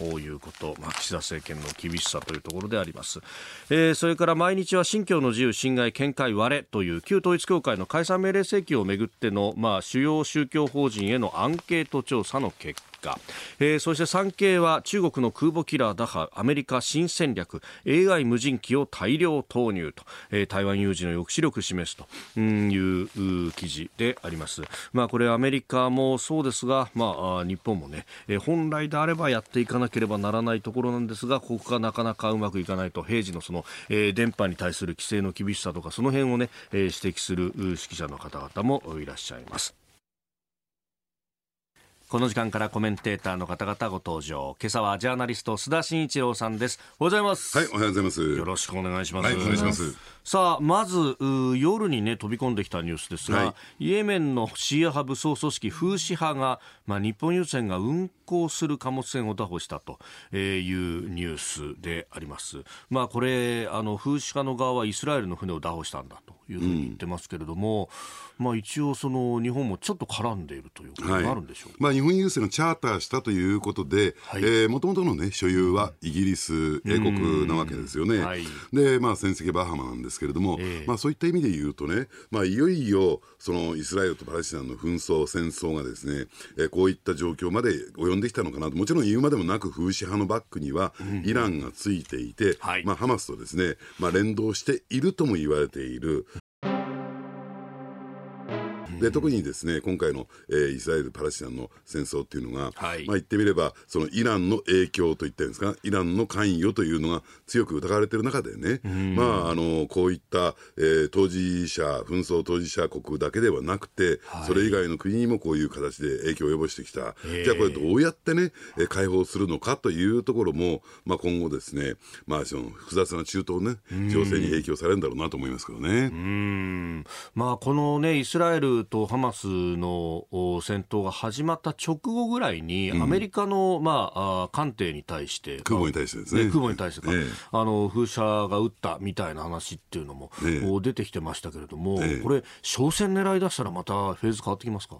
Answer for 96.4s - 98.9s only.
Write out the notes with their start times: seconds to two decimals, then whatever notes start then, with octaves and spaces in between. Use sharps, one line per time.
96.63 C#3 G3 C4
98.49 A#2 G#3 E4